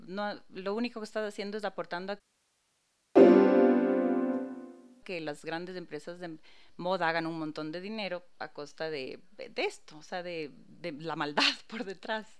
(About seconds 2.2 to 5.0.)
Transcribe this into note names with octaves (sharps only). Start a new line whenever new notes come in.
G3 B3 C4 D4 F4 G4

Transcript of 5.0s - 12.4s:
que las grandes empresas de moda hagan un montón de dinero a costa de, de esto, o sea, de, de la maldad por detrás.